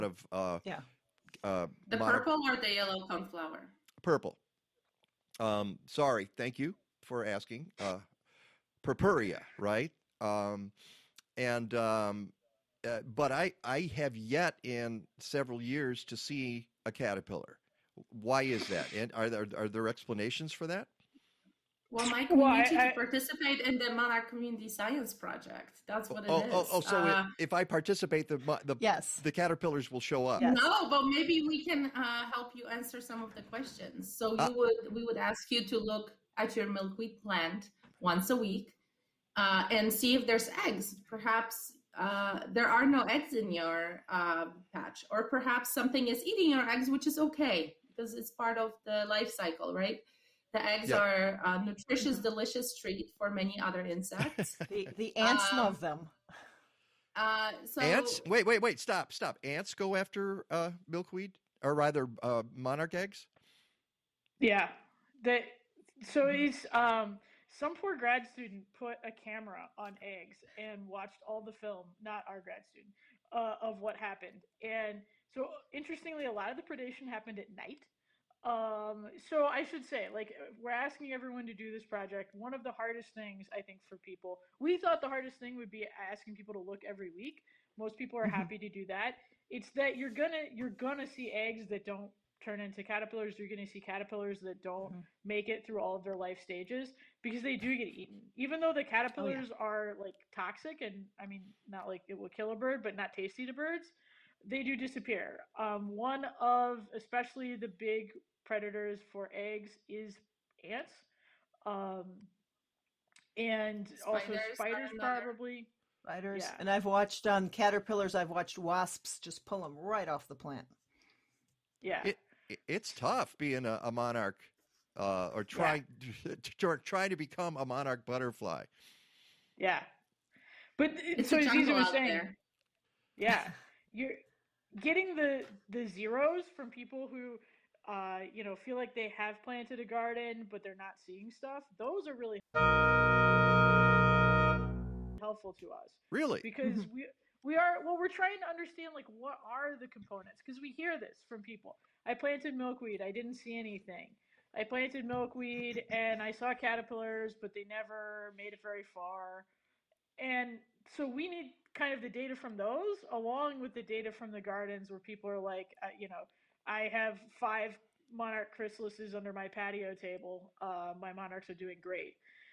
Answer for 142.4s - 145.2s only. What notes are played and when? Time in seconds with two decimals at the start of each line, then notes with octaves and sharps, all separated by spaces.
142.55 B1 A#4 D#5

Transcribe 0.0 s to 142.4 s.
of uh, yeah. Uh, the purple or the yellow coneflower. Purple. Um, sorry. Thank you for asking. Uh, purpurea, right? Um, and um, uh, but I I have yet in several years to see a caterpillar. Why is that? And are there are there explanations for that? Well, my community well, I, I, participate in the Monarch Community Science Project. That's what it oh, is. oh, Oh, so uh, if I participate, the the yes. the caterpillars will show up. Yes. No, but maybe we can uh, help you answer some of the questions. So you uh, would we would ask you to look at your milkweed plant once a week uh, and see if there's eggs. Perhaps uh, there are no eggs in your uh, patch, or perhaps something is eating your eggs, which is okay because it's part of the life cycle, right? The eggs yeah. are a nutritious, delicious treat for many other insects. the, the ants um, love them. Uh, so ants? Wait, wait, wait! Stop, stop! Ants go after uh, milkweed, or rather, uh, monarch eggs. Yeah, that so he's um some poor grad student put a camera on eggs and watched all the film, not our grad student, uh, of what happened. And so interestingly, a lot of the predation happened at night. Um, so I should say, like, we're asking everyone to do this project. One of the hardest things I think for people, we thought the hardest thing would be asking people to look every week. Most people are happy to do that. It's that you're gonna you're gonna see eggs that don't turn into caterpillars. You're gonna see caterpillars that don't mm-hmm. make it through all of their life stages because they do get eaten. Even though the caterpillars oh, yeah. are like toxic and I mean not like it will kill a bird, but not tasty to birds, they do disappear. Um, one of especially the big predators for eggs is ants. Um, and spiders also spiders probably. Spiders. Yeah. And I've watched on um, caterpillars, I've watched wasps just pull them right off the plant. Yeah. It, it's tough being a, a monarch uh, or trying yeah. to, trying to become a monarch butterfly. Yeah. But it's so as Isa was saying, there. yeah, you're getting the the zeros from people who uh, you know, feel like they have planted a garden, but they're not seeing stuff. Those are really